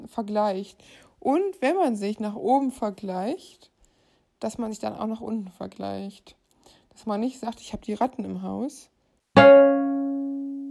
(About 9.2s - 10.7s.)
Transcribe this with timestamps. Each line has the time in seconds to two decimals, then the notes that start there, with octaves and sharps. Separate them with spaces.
9.37 C#4 F5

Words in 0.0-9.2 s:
vergleicht. Und wenn man sich nach oben vergleicht, dass man sich dann auch nach unten vergleicht. Dass man nicht sagt, ich habe die Ratten im Haus